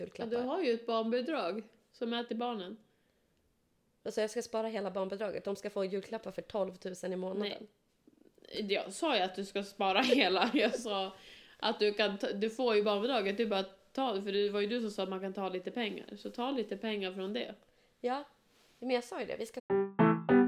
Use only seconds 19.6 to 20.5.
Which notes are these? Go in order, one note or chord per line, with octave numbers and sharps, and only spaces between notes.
G3
E3 A3
G3 B3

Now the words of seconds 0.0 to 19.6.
julklappar. du har ju ett barnbidrag som är till barnen. Så jag ska spara hela barnbidraget. De ska få julklappar för 12 000 i månaden. Nej. Jag sa ju att du ska spara hela. Jag sa att du kan ta, du får ju barnbidraget, du bara ta för det var ju du som sa att man kan ta lite pengar. Så ta lite pengar från det. Ja, men jag sa ju det. Vi ska